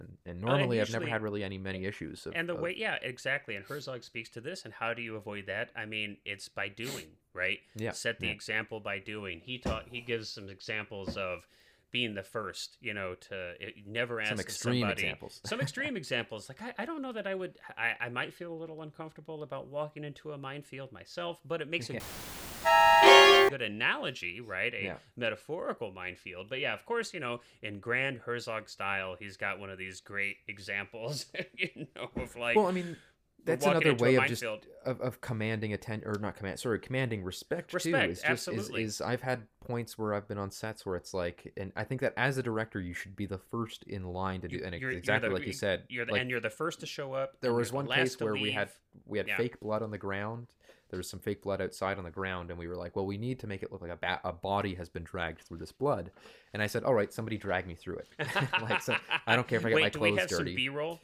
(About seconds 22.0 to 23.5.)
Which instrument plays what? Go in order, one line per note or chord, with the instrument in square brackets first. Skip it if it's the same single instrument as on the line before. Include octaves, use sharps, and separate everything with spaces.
[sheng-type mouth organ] E5 G#5 A#5
[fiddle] F4 C#5 [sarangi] G4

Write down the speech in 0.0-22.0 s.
And, and normally, I've never had really any many issues. Of, and the of- way yeah exactly and herzog speaks to this and how do you avoid that i mean it's by doing right Yeah, set the yeah. example by doing he taught he gives some examples of being the first you know to it, never ask some extreme somebody- examples. some extreme examples like I, I don't know that i would I, I might feel a little uncomfortable about walking into a minefield myself but it makes a Yeah.